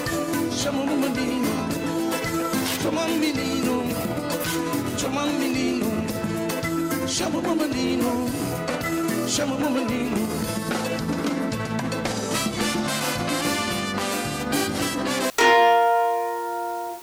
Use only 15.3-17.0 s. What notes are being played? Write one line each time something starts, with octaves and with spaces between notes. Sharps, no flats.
F4 A#4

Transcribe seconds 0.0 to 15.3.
Chama o menino Chama o menino Chama o menino Chama o menino Chama o menino